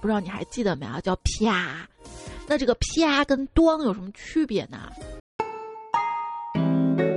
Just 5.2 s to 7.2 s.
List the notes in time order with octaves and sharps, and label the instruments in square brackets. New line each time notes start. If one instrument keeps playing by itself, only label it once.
[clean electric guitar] A4
[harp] G#5 D#6 C7 [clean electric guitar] A#5
[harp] E3 [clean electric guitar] G3 G#3 [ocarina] C4
[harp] F#4 C#5 A#6 [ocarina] A4